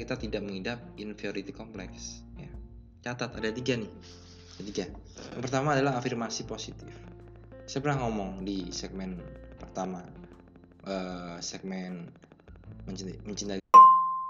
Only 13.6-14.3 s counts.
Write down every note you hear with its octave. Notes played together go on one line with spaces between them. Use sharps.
C6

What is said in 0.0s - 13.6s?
kita tidak mengidap inferiority complex ya. Catat ada tiga nih. Ada tiga. Yang pertama adalah afirmasi positif. Saya pernah ngomong di segmen pertama uh, segmen mencintai, mencintai